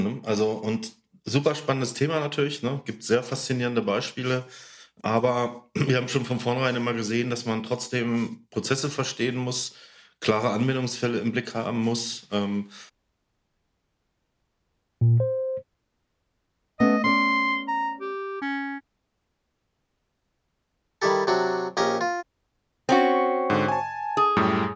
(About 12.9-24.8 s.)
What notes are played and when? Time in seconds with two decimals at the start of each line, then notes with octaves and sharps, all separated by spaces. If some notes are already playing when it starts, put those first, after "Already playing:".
15.01 A#2
15.20 C5
16.80 A3 B3 C#4 D#5
17.04 C#4 D5 C6
17.68 A#5
18.01 G4
18.42 C#4
21.02 D#3 G3 E4 G4 A4
21.27 C3 F#3 D4 F#4
21.77 A#1 C#4 G4 A#4 D#5
22.01 F4
22.89 C4 C#4 F#4
23.50 G#2 D3
23.68 G#5 A5
24.17 G#4
24.36 F#2 A2 G3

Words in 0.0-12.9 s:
Ne? Also und super spannendes Thema natürlich. Ne? Gibt sehr faszinierende Beispiele. Aber wir haben schon von vornherein immer gesehen, dass man trotzdem Prozesse verstehen muss, klare Anwendungsfälle im Blick haben muss, ähm,